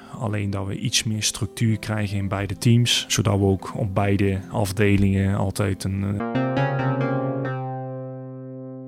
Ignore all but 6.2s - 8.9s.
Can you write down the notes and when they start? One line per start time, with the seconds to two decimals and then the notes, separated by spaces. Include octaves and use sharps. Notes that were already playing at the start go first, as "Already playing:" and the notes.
Already playing: A#2 A#3
6.35 C3 C4
6.57 C#3 C#4
6.79 C3 C4
7.01 A#2 A#3
7.45 C3 C4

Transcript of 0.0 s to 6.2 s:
Alleen dat we iets meer structuur krijgen in beide teams. Zodat we ook op beide afdelingen altijd een,